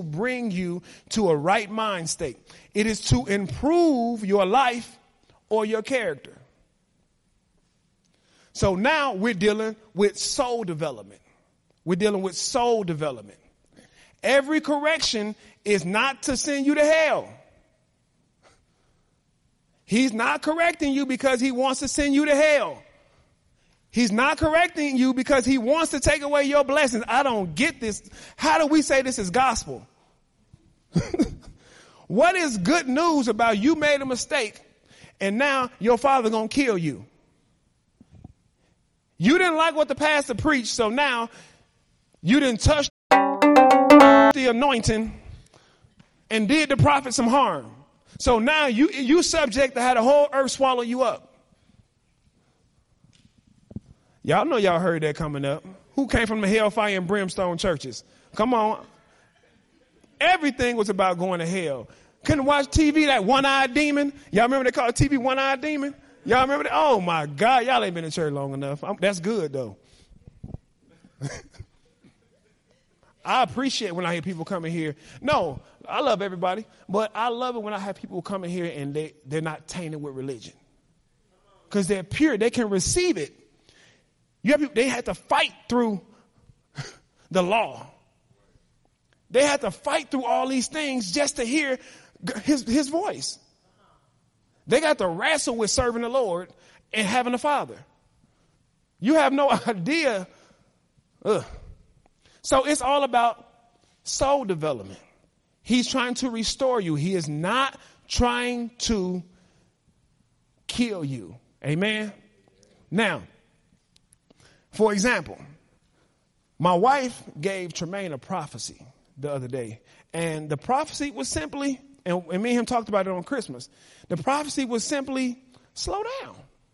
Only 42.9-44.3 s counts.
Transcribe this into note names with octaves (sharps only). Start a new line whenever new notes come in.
G3 C#4
D4
C4
C#4
D4
A3 C#4